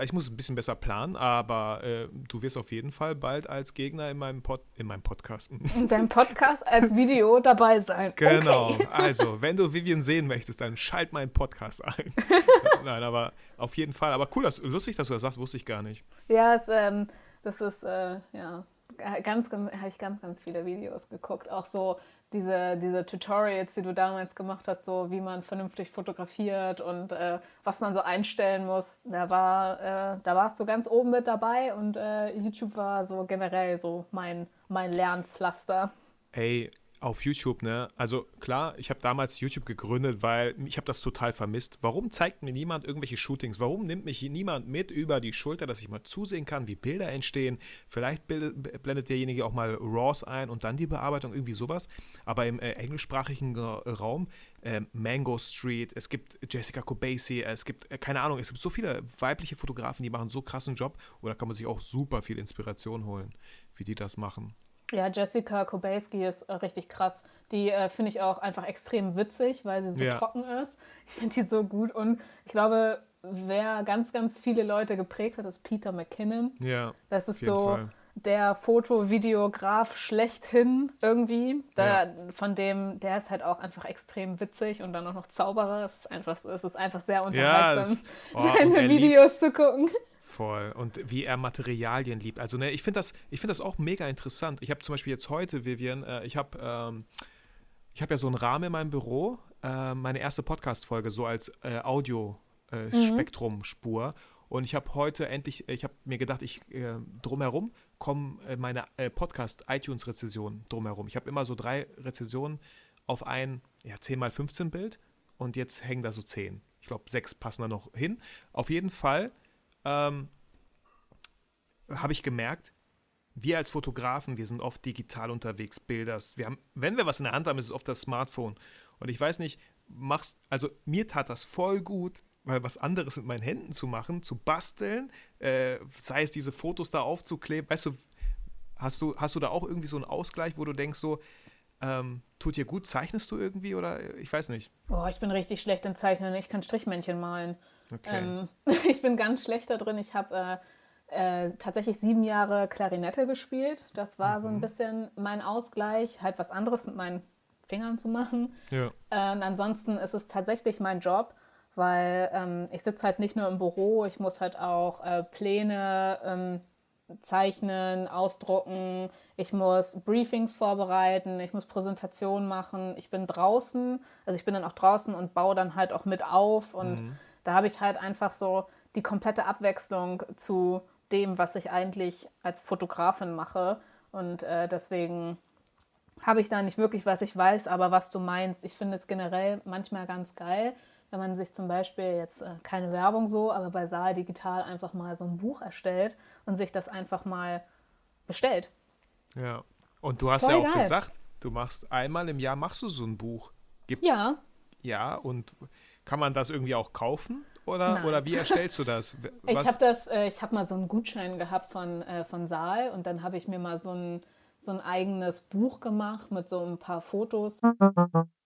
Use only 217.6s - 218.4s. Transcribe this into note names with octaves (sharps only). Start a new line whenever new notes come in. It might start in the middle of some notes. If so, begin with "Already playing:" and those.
A#3
G3
F3
E3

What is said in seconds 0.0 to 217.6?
Ich muss ein bisschen besser planen, aber äh, du wirst auf jeden Fall bald als Gegner in meinem, Pod, in meinem Podcast. In deinem Podcast als Video dabei sein. Genau. Okay. Also, wenn du Vivian sehen möchtest, dann schalt meinen Podcast ein. Nein, aber auf jeden Fall. Aber cool, dass, lustig, dass du das sagst, wusste ich gar nicht. Ja, es, ähm, das ist, äh, ja ganz, ganz habe ich ganz, ganz viele Videos geguckt. Auch so diese, diese Tutorials, die du damals gemacht hast, so wie man vernünftig fotografiert und äh, was man so einstellen muss. Da, war, äh, da warst du ganz oben mit dabei und äh, YouTube war so generell so mein, mein Lernpflaster. Ey, auf YouTube, ne? Also klar, ich habe damals YouTube gegründet, weil ich habe das total vermisst. Warum zeigt mir niemand irgendwelche Shootings? Warum nimmt mich niemand mit über die Schulter, dass ich mal zusehen kann, wie Bilder entstehen? Vielleicht blendet derjenige auch mal RAWs ein und dann die Bearbeitung, irgendwie sowas. Aber im äh, englischsprachigen Raum, äh, Mango Street, es gibt Jessica Kobasi, es gibt, äh, keine Ahnung, es gibt so viele weibliche Fotografen, die machen so krassen Job. Oder kann man sich auch super viel Inspiration holen, wie die das machen. Ja, Jessica Kobayski ist äh, richtig krass. Die äh, finde ich auch einfach extrem witzig, weil sie so ja. trocken ist. Ich finde die so gut und ich glaube, wer ganz, ganz viele Leute geprägt hat, ist Peter McKinnon. Ja. Das ist so Fall. der Fotovideograf schlechthin irgendwie. Da, ja. Von dem, der ist halt auch einfach extrem witzig und dann auch noch Zauberer. Es ist einfach, es ist einfach sehr unterhaltsam, ja, es, oh, seine Videos zu gucken. Voll. Und wie er Materialien liebt. Also, ne, ich finde das, find das auch mega interessant. Ich habe zum Beispiel jetzt heute, Vivian, äh, ich habe ähm, hab ja so einen Rahmen in meinem Büro, äh, meine erste Podcast-Folge, so als äh, Audio-Spektrum-Spur. Äh, mhm. Und ich habe heute endlich, ich habe mir gedacht, ich äh, drumherum kommen äh, meine äh, Podcast-iTunes-Rezessionen drumherum. Ich habe immer so drei Rezessionen auf ein ja, 10 x 15 Bild und jetzt hängen da so 10. Ich glaube, sechs passen da noch hin. Auf jeden Fall ähm, habe ich gemerkt, wir als Fotografen, wir sind oft digital unterwegs, Bilder. Wir haben, wenn wir was in der Hand haben, ist es oft das Smartphone. Und ich weiß nicht, machst, also mir tat das voll gut, mal was anderes mit meinen Händen zu machen, zu basteln, äh, sei es diese Fotos da aufzukleben. Weißt du, hast du, hast du da auch irgendwie so einen Ausgleich, wo du denkst, so, ähm, tut dir gut, zeichnest du irgendwie oder ich weiß nicht? Oh, ich bin richtig schlecht in Zeichnen. Ich kann Strichmännchen malen. Okay. Ähm, ich bin ganz schlecht da drin. Ich habe äh, äh, tatsächlich sieben Jahre Klarinette gespielt. Das war mhm. so ein mhm. bisschen mein Ausgleich, halt was anderes mit meinen Fingern zu machen. Ja. Äh, und ansonsten ist es tatsächlich mein Job weil ähm, ich sitze halt nicht nur im Büro, ich muss halt auch äh, Pläne ähm, zeichnen, ausdrucken, ich muss Briefings vorbereiten, ich muss Präsentationen machen, ich bin draußen, also ich bin dann auch draußen und baue dann halt auch mit auf und mhm. Da habe ich halt einfach so die komplette Abwechslung zu dem, was ich eigentlich als Fotografin mache und äh, deswegen habe ich da nicht wirklich, was ich weiß, aber was du meinst. Ich finde es generell manchmal ganz geil, wenn man sich zum Beispiel jetzt äh, keine Werbung so, aber bei Saal Digital einfach mal so ein Buch erstellt und sich das einfach mal bestellt. Ja. Und du hast ja auch geil. gesagt, du machst einmal im Jahr machst du so ein Buch. Gibt, ja. Ja, und kann man das irgendwie auch kaufen? Oder, oder wie erstellst du das? Was? Ich habe das, äh, ich habe mal so einen Gutschein gehabt von, äh, von Saal und dann habe ich mir mal so ein so ein eigenes Buch gemacht mit so ein paar Fotos.